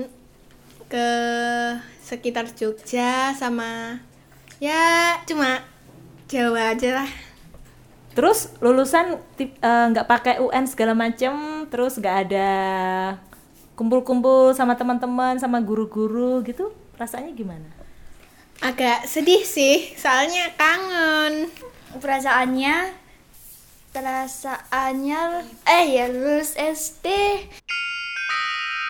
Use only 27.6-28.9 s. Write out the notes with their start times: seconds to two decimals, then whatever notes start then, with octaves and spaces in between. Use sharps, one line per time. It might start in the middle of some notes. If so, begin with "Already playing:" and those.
27.69 F6 C7 C#7 D#7 F7
28.16 G6 D#7
28.29 D#6 E6 F#6 A#6 B6 D7